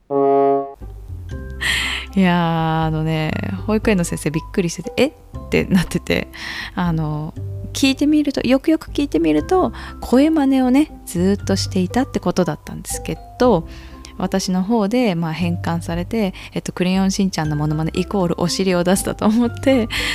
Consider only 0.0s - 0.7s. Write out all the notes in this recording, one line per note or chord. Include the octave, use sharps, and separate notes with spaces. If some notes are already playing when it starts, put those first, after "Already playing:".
C#3